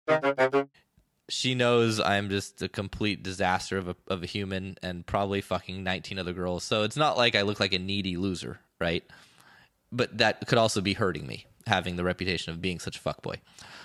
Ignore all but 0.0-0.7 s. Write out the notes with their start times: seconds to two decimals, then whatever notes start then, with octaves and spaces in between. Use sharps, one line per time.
0.08 C3 D#3
0.23 C#3
0.39 C3
0.53 C#3